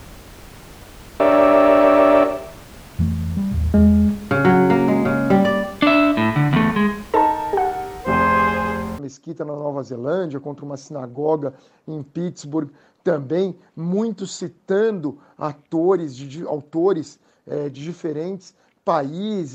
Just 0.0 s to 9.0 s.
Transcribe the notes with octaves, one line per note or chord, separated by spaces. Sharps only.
D4 G4 A#4 C#5 D5 E5
F2 E3 A3
G3
D1 A1 D#2
E2 G#3
C#3
F#3
A#3
G#3
C#3
G3
D5
D4 E5
A2
D3
E2 A3
G#3
D#4 A4 A#4 A5 A#5
G4 F#5
F1 C3 G#4 C5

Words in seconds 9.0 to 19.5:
mesquita na Nova Zelândia, contra uma sinagoga em Pittsburgh, também muitos citando atores, de, autores é, de diferentes países.